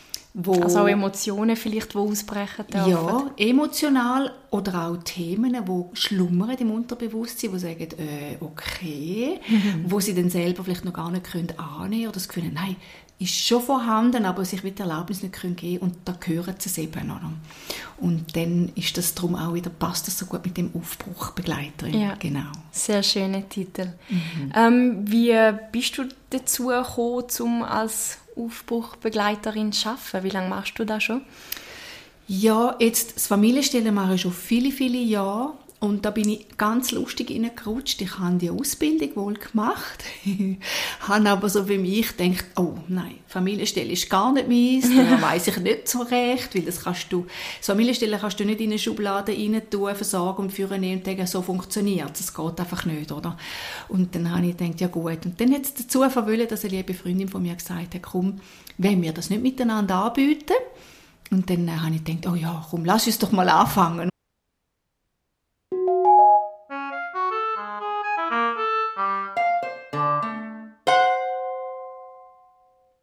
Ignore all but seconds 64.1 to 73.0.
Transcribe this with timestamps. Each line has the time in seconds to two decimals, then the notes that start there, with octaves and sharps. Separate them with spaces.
65.72 F#4
65.88 F5
66.05 G#5
66.19 D#5
66.71 C#4
66.92 F5
67.14 F#4
67.31 A4
67.57 G#3
67.80 G#4
68.03 G#5
68.17 E4
68.31 A#3
68.57 A4
68.97 G3
69.37 F5
69.62 C5
69.93 D3
70.22 A3
70.87 C5 F#5